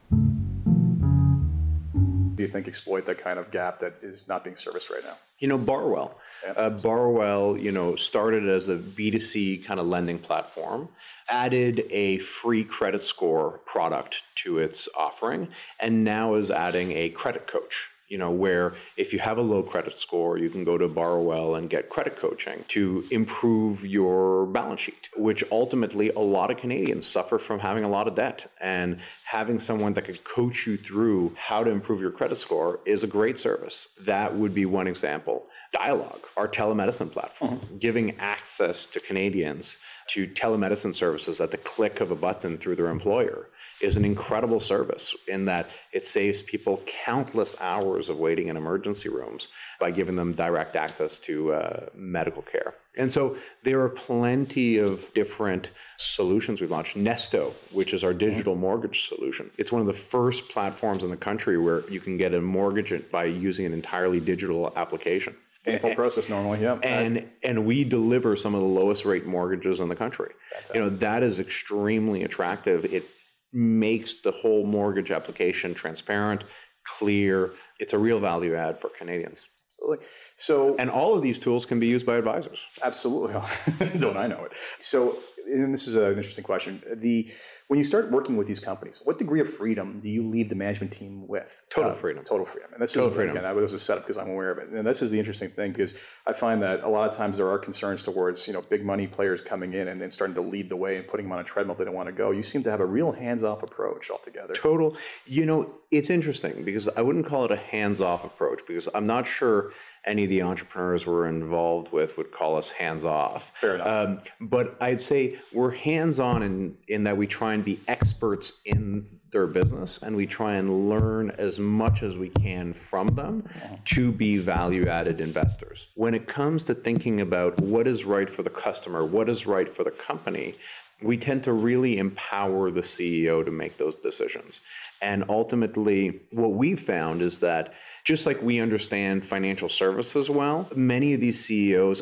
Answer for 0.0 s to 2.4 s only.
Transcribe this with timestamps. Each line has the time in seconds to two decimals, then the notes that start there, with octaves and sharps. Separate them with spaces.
0.10 D#2 G#2 C#3 A3
0.37 F#1
0.66 B2 D#3 F3 A3
0.99 F1 F2 A#2 C#3
1.41 D#2
1.94 G1 F#2 C#4 D4